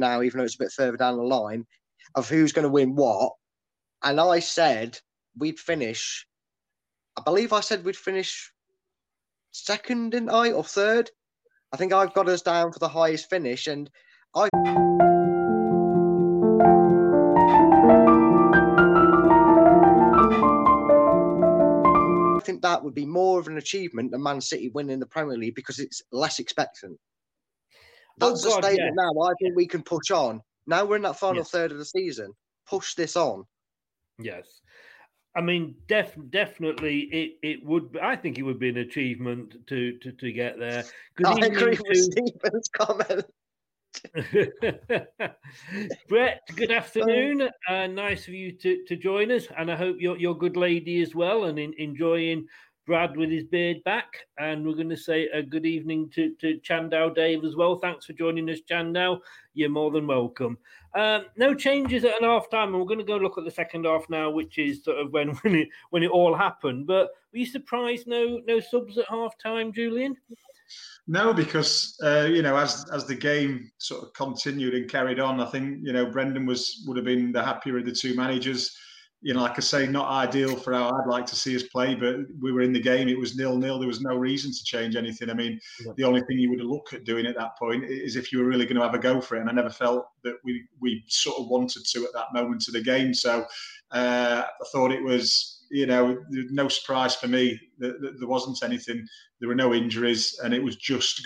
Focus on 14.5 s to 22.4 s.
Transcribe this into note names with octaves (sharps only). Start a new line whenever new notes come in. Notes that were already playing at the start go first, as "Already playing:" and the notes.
F3 G5
F3 G5
F3 F5
F3
A3
F3
F3
F3
A3
F5
F3 G5
F3
D4
F3 A#5
A5
E4
G5
A#3
E5
E4 D6
F3
F3 G6
F3 F6
E6
E4
D6
E4
A#5
E4 A5
E5
F5
F3
G5
A#3
A5
E6
A3 D6
D4 C6
D4 C6
D4 D5
E5
F3
F3
E5
D4 E5
F3 C6
D6
F3